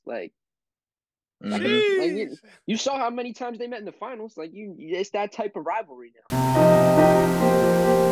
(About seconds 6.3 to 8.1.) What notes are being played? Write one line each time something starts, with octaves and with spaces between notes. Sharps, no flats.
C3
F3 D#4 G4 D#5
C3
F3 D#4 G4 D#5
F3
A#3 G4 C5
F3
A#3 G4 C5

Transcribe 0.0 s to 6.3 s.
Like Mhm. Like, you- you saw how many times they met in the finals. Like you, it's that type of rivalry now.